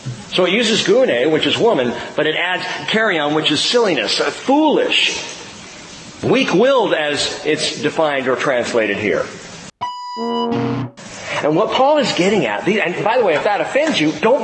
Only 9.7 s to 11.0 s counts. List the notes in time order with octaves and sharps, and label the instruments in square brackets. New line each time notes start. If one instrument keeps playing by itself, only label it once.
[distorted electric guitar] B5
[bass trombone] A#3
[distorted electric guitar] B2 C#4